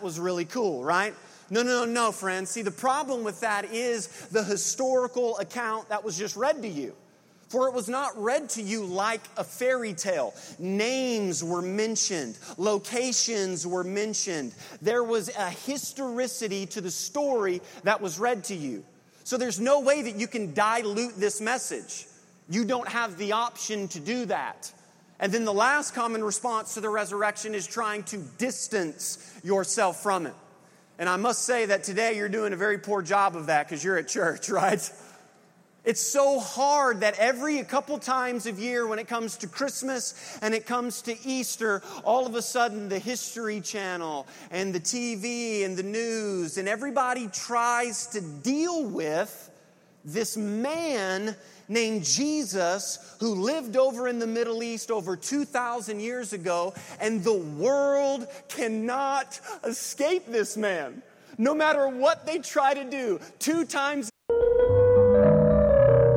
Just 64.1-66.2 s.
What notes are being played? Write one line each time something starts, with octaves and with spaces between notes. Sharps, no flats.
A#4
G1 B4
B4
G2
B4
G#3 B4
D5
D#3 D#5
C2 D5
C#5
B2
A#4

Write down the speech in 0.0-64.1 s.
was really cool, right? No, no, no, no, friends. See, the problem with that is the historical account that was just read to you. For it was not read to you like a fairy tale. Names were mentioned, locations were mentioned. There was a historicity to the story that was read to you. So there's no way that you can dilute this message. You don't have the option to do that. And then the last common response to the resurrection is trying to distance yourself from it. And I must say that today you're doing a very poor job of that because you're at church, right? It's so hard that every couple times of year when it comes to Christmas and it comes to Easter, all of a sudden the History Channel and the TV and the news and everybody tries to deal with this man named Jesus who lived over in the Middle East over 2,000 years ago and the world cannot escape this man no matter what they try to do, two times